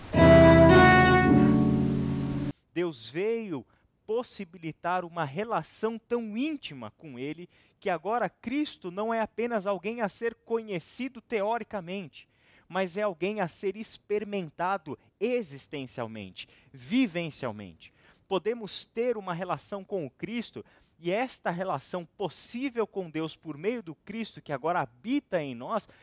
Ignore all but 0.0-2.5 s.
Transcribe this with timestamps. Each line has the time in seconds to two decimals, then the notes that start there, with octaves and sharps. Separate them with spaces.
0.14 E2 C3 E3 G3 E4
0.69 C#3 F3 A3 F#4
1.24 C#3 F#3 A3 D4 F#4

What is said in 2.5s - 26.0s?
Deus veio possibilitar uma relação tão íntima com Ele que agora Cristo não é apenas alguém a ser conhecido teoricamente, mas é alguém a ser experimentado existencialmente, vivencialmente. Podemos ter uma relação com o Cristo e esta relação possível com Deus por meio do Cristo que agora habita em nós